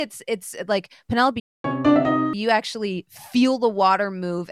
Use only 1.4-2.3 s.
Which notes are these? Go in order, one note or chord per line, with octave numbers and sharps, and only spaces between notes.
C3 C#4 C#5
D4 D5
C3 E5
D#4 D#5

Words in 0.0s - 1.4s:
it's it's like penelope